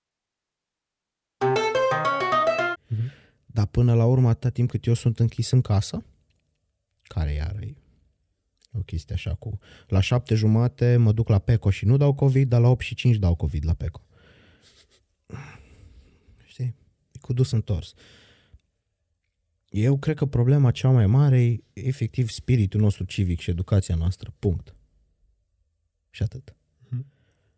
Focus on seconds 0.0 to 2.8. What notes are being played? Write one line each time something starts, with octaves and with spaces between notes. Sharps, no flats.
C3
A4
C5
D#3
C#4
F#4
D#4
E5
F4